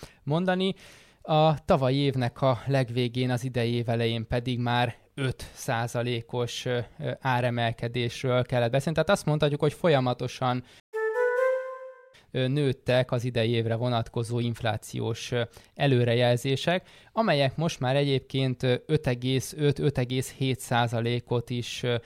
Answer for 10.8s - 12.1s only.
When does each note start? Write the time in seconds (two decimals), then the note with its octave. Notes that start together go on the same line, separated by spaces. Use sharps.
10.94 A4
11.14 B4
11.36 C5